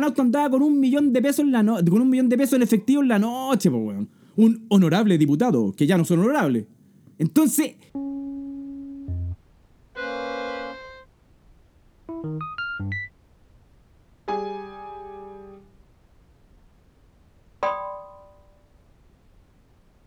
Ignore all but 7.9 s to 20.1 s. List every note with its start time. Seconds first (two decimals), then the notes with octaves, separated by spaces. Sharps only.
7.95 C#4
9.08 F2
9.97 A#3 C#4 B4 C5
12.09 E4
12.24 D#3
12.41 D#6
12.58 F6
12.80 G2
12.92 B6
14.28 G3 G#4 G#5
17.63 D5 G5 B5 C6 D#6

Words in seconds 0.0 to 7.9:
auto, andaba con un millón de pesos en la no con un millón de pesos en efectivo en la noche, po, weón? Un honorable diputado, que ya no son honorables. Entonces,